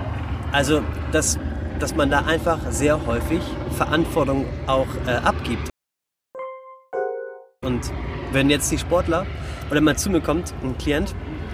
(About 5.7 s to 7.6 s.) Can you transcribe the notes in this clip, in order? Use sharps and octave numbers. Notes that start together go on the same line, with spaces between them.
C5 C6
G4 G#4 A#4 C5 F#5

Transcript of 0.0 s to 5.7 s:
Also, dass, dass man da einfach sehr häufig Verantwortung auch äh, abgibt.